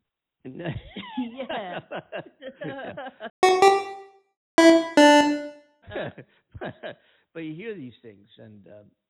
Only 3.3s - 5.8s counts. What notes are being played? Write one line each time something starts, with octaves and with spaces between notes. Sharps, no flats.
F#4
G4
E4
D4